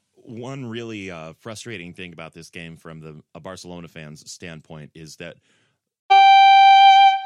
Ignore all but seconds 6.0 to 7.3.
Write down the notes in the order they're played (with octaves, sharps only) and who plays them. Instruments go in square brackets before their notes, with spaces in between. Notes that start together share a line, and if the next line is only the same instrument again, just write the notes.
[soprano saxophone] G5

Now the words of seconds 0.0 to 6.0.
one really uh, frustrating thing about this game from the a Barcelona fans' standpoint is that